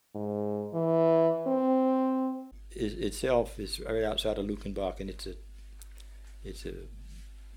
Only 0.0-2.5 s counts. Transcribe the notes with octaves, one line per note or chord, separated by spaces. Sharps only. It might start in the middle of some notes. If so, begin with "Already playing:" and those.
G#2
E3
C4